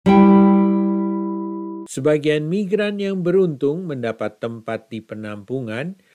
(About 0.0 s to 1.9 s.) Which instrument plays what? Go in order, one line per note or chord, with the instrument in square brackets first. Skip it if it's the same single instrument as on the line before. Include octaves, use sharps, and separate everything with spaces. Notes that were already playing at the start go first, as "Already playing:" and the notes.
[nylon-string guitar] G3 E4 G5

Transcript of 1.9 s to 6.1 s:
Sebagian migran yang beruntung mendapat tempat di penampungan